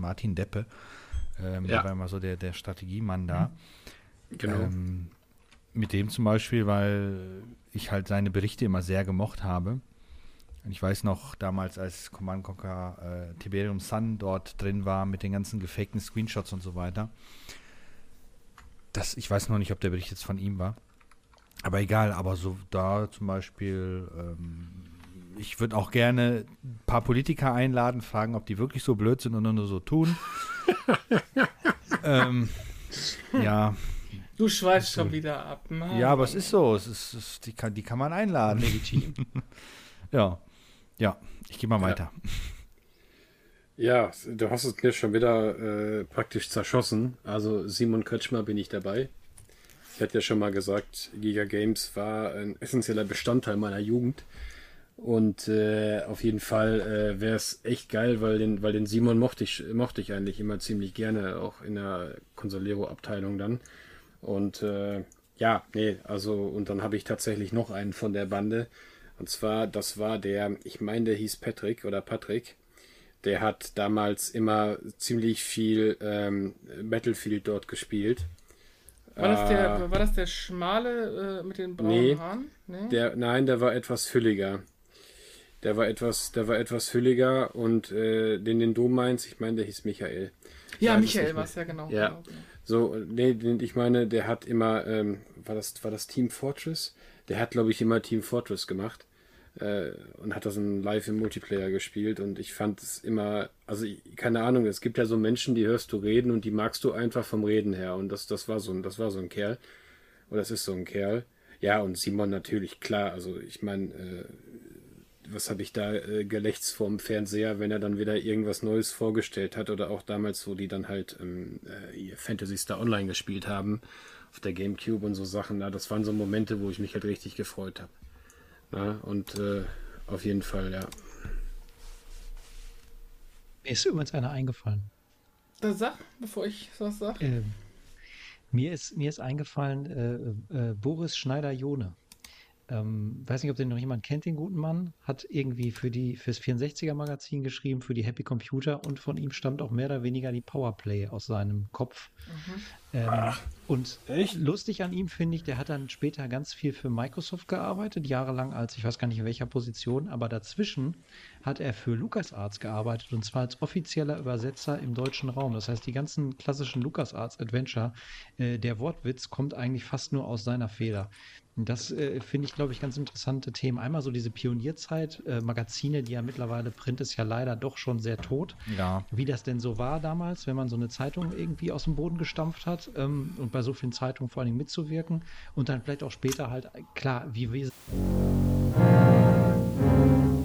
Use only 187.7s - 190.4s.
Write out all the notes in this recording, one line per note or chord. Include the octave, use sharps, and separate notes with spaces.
F#1
A#1 F#2 C3 D#3 F3 A#3
D2 G2 C#3 C4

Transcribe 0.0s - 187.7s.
Martin Deppe. Ähm, Ja. Der war immer so der, der Strategiemann da. Genau. Ähm, mit dem zum Beispiel, weil ich halt seine Berichte immer sehr gemocht habe. Und ich weiß noch, damals, als Command Conquer äh, Tiberium Sun dort drin war, mit den ganzen gefakten Screenshots und so weiter. Das, ich weiß noch nicht, ob der Bericht jetzt von ihm war. Aber egal, aber so da zum Beispiel, ähm, ich würde auch gerne ein paar Politiker einladen, fragen, ob die wirklich so blöd sind und nur so tun. ähm, ja, Du schweifst schon wieder ab. Mann. ja, aber es ist so, es ist, es, die, kann, die kann man einladen. Legitim. Ja, ja, ich gehe mal weiter. Ja, du hast es mir schon wieder äh, praktisch zerschossen. Also Simon Kretschmer bin ich dabei. Ich hatte ja schon mal gesagt, Giga Games war ein essentieller Bestandteil meiner Jugend. Und äh, auf jeden Fall äh, wäre es echt geil, weil den, weil den Simon mochte ich, mochte ich eigentlich immer ziemlich gerne, auch in der Consolero-Abteilung dann. Und äh, ja, nee, also und dann habe ich tatsächlich noch einen von der Bande. Und zwar, das war der, ich meine, der hieß Patrick oder Patrick. Der hat damals immer ziemlich viel ähm, Battlefield dort gespielt. War das, Äh, der, war das der schmale äh, mit den braunen Nee. Haaren? Nee. Der, nein, der war etwas fülliger. Der war etwas, der war etwas fülliger und äh, den, den du meinst, ich meine, der hieß Michael. ja, Michael war es ja genau. Ja. genau, genau. So, nee, den, ich meine, der hat immer, ähm, war das, war das Team Fortress? Der hat, glaube ich, immer Team Fortress gemacht äh, und hat das in live im Multiplayer gespielt und ich fand es immer, also keine Ahnung, es gibt ja so Menschen, die hörst du reden und die magst du einfach vom Reden her und das, das war so ein, das war so ein Kerl oder das ist so ein Kerl. Ja und Simon natürlich klar, also ich meine, äh, was habe ich da äh, gelächzt vorm Fernseher, wenn er dann wieder irgendwas Neues vorgestellt hat oder auch damals, wo die dann halt ähm, äh, ihr Fantasy Star Online gespielt haben auf der Gamecube und so Sachen. Na, das waren so Momente, wo ich mich halt richtig gefreut habe. Na, und äh, auf jeden Fall, ja. Mir ist übrigens einer eingefallen. Das sag, bevor ich was sag. Ähm, mir, ist, mir ist eingefallen, äh, äh, Boris Schneider-Jone. Ähm, weiß nicht, ob den noch jemand kennt, den guten Mann. Hat irgendwie für die fürs 64er-Magazin geschrieben, für die Happy Computer und von ihm stammt auch mehr oder weniger die Powerplay aus seinem Kopf. Ähm, und Echt? lustig an ihm finde ich, der hat dann später ganz viel für Microsoft gearbeitet, jahrelang als, ich weiß gar nicht in welcher Position, aber dazwischen hat er für LucasArts gearbeitet und zwar als offizieller Übersetzer im deutschen Raum. Das heißt, die ganzen klassischen LucasArts Adventure, äh, der Wortwitz kommt eigentlich fast nur aus seiner Feder. Das äh, finde ich, glaube ich, ganz interessante Themen. Einmal so diese Pionierzeit, äh, Magazine, die ja mittlerweile, Print ist ja leider doch schon sehr tot. Ja. Wie das denn so war damals, wenn man so eine Zeitung irgendwie aus dem Boden gestampft hat ähm, und bei so vielen Zeitungen vor allen Dingen mitzuwirken und dann vielleicht auch später halt, klar, wie, wie ist